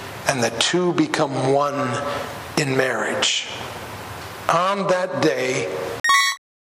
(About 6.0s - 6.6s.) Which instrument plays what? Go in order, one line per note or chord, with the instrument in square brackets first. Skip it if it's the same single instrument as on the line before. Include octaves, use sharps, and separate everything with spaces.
[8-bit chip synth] A#6
C#6
B6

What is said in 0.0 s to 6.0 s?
and the two become one in marriage. On that day,